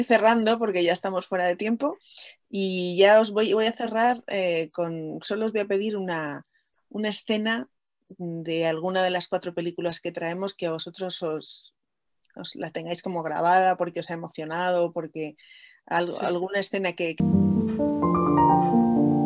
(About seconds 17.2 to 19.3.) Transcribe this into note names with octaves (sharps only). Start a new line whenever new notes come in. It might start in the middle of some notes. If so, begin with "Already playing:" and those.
Already playing: G2 E3 A#3
G2
A3
D4
F3 C6
D6
D3 D6
A#5
F3 G5
A#3
D3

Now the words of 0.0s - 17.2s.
ir cerrando porque ya estamos fuera de tiempo. Y ya os voy, voy a cerrar eh, con, solo os voy a pedir una, escena de alguna de las cuatro películas que traemos que a vosotros os, la tengáis como grabada porque os ha emocionado, porque alguna escena que,